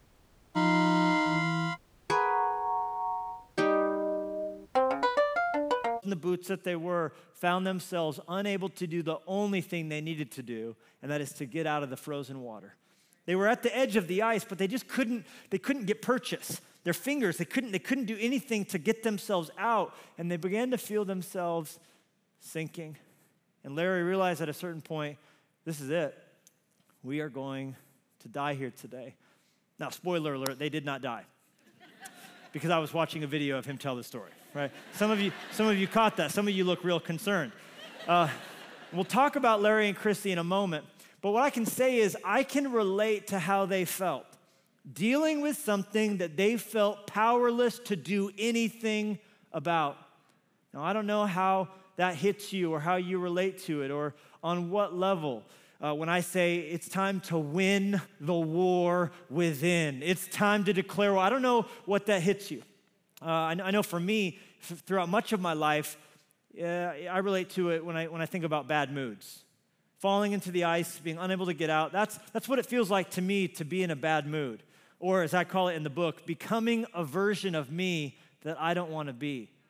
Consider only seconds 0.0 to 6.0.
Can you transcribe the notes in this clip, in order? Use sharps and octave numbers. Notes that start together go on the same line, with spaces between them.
F3 D#4 F5 B5 C6
E3
G#4 A#4 B4 F#5 A#5 C#6
G3 D#4 G4 D#5
C4
C#3
B4
D5
F5
D4
B4
A#3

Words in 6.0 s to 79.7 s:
and the boots that they were, found themselves unable to do the only thing they needed to do, and that is to get out of the frozen water. They were at the edge of the ice, but they just couldn't, they couldn't get purchase. Their fingers, they couldn't, they couldn't do anything to get themselves out, and they began to feel themselves sinking. And Larry realized at a certain point, this is it. We are going to die here today. Now, spoiler alert, they did not die because I was watching a video of him tell the story, right? Some of you, some of you caught that. Some of you look real concerned. Uh, We'll talk about Larry and Christy in a moment. But what I can say is, I can relate to how they felt dealing with something that they felt powerless to do anything about. Now, I don't know how that hits you or how you relate to it or on what level. Uh, when I say it's time to win the war within, it's time to declare, well, I don't know what that hits you. Uh, I, know for me, f- throughout much of my life, uh, I relate to it when I, when I think about bad moods. Falling into the ice, being unable to get out, that's, that's what it feels like to me to be in a bad mood. Or, as I call it in the book, becoming a version of me that I don't want to be.